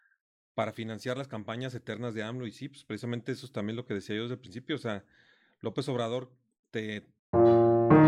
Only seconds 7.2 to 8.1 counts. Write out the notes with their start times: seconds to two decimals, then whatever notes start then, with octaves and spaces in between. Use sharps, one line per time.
7.33 A#2
7.90 D#3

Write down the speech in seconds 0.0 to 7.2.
para financiar las campañas eternas de AMLO y sí, pues precisamente eso es también lo que decía yo desde el principio, o sea, López Obrador te,